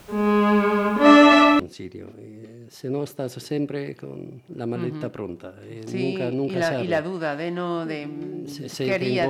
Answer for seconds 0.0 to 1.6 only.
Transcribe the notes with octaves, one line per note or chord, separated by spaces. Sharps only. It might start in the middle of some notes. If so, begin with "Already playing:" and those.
G#3
D4 E5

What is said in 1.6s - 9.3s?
un sitio. Eh, si no estás siempre con la maleta pronta, eh, nunca, nunca y la, y la, duda de no, de quería,